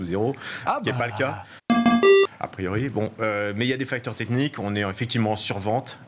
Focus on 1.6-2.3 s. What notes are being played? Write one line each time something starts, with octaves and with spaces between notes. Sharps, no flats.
A#3
A#3
G4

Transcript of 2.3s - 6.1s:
a priori. Bon, euh, mais il y a des facteurs techniques. On est effectivement en survente.